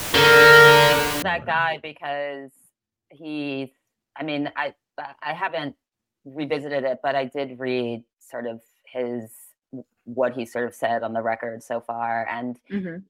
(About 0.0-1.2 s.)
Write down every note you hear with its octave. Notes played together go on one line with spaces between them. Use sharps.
D3 A#4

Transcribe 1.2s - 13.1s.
that guy because he's. I mean, I I haven't revisited it, but I did read sort of his what he sort of said on the record so far, and mm-hmm.